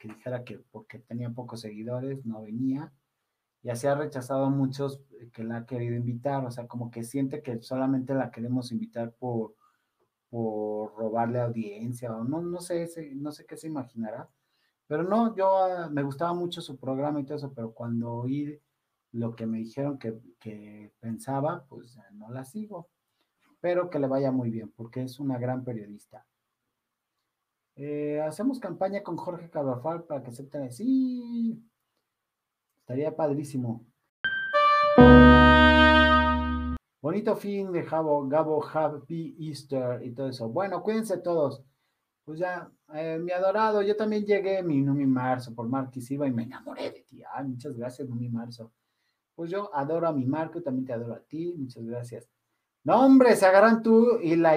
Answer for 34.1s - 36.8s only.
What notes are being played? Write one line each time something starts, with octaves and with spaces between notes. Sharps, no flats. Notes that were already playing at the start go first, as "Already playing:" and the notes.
G6
D5
D2 B3 D#4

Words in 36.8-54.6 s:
Bonito fin de Gabo, Gabo, Happy Easter y todo eso. Bueno, cuídense todos. Pues ya, eh, mi adorado, yo también llegué, mi Numi Marzo, por Marquis Silva y me enamoré de ti. Ay, muchas gracias, Numi Marzo. Pues yo adoro a mi Marco, también te adoro a ti, muchas gracias. No, hombre, se agarran tú y la